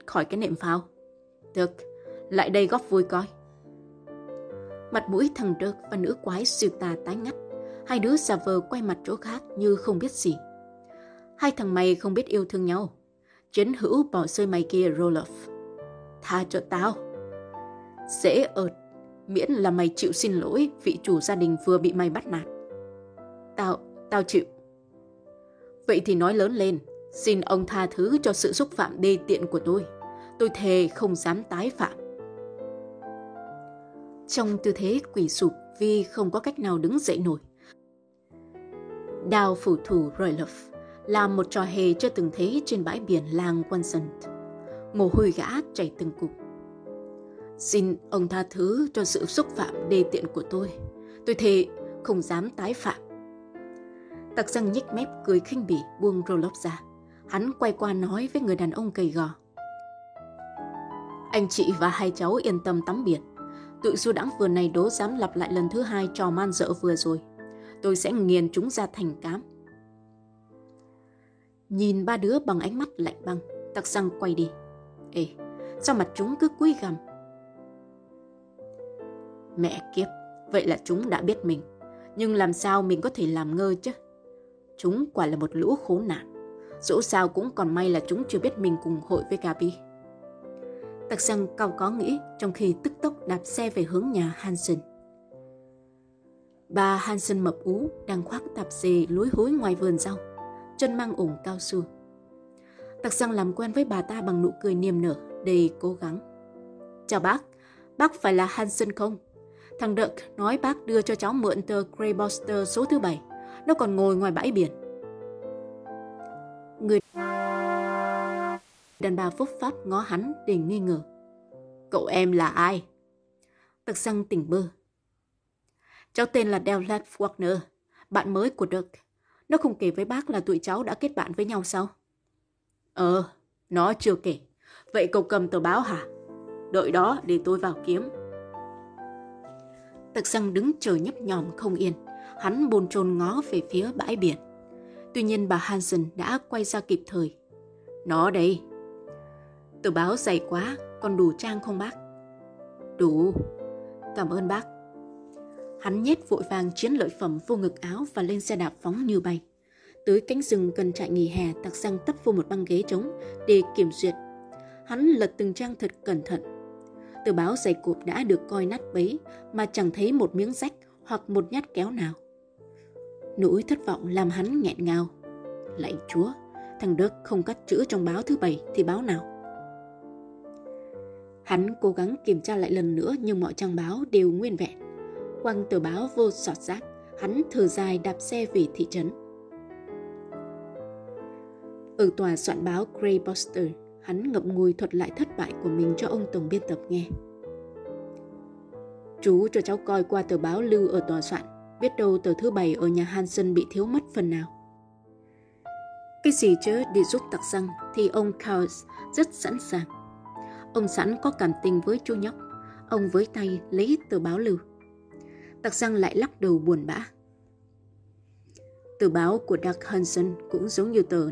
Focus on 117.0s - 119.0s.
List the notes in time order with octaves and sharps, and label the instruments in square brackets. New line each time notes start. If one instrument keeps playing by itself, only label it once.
[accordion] G3 F4